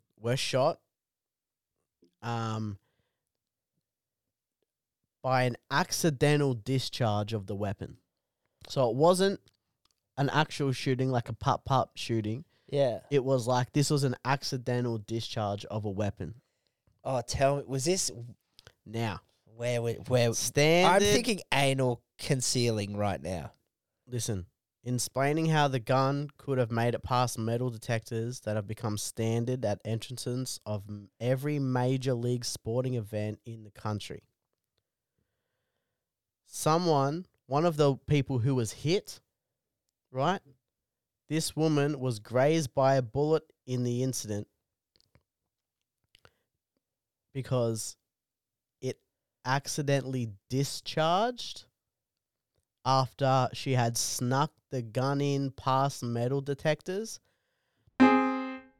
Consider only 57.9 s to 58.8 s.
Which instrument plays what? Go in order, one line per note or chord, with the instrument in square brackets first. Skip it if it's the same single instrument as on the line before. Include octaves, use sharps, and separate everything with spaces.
[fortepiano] C4 G#4